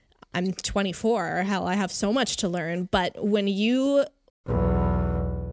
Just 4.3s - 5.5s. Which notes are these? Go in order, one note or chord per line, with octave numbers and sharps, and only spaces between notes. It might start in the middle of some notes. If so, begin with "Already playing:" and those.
B1 E2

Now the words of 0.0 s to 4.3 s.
I'm 24. Hell, I have so much to learn, but when you